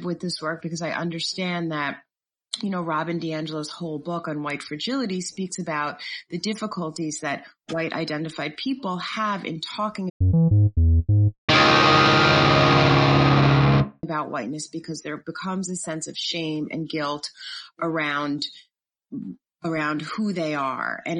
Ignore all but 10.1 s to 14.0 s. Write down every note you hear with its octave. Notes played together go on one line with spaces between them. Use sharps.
F#2
E3
G#2
E2
G#2
C#2 D#3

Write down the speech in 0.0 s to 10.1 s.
with this work because I understand that you know, Robin DiAngelo's whole book on white fragility speaks about the difficulties that white identified people have in talking